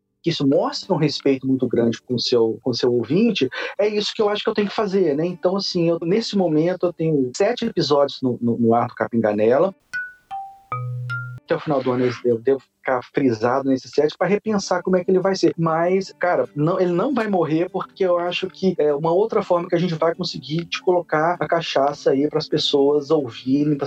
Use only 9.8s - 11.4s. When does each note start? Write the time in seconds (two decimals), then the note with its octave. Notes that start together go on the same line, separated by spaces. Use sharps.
9.94 F#6
10.31 G5
10.72 B2
11.10 F6